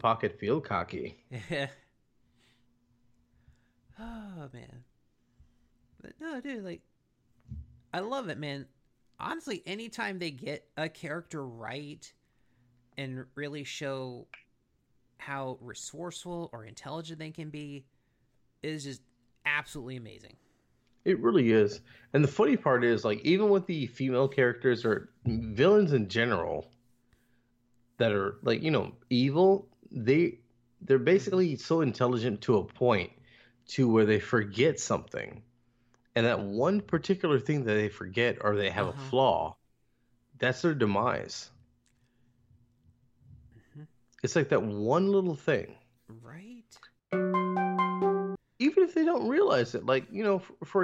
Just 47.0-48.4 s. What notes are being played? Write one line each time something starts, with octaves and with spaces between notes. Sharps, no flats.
F#3 D5
C6
G5
C6
G4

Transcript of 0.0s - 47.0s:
pocket feel cocky. oh man. But no, dude, like I love it, man. Honestly, anytime they get a character right and really show how resourceful or intelligent they can be is just absolutely amazing. It really is. And the funny part is, like, even with the female characters or villains in general that are like, you know, evil, they they're basically so intelligent to a point to where they forget something. And that one particular thing that they forget or they have Uh-huh. a flaw, that's their demise. It's like that one little thing. Right?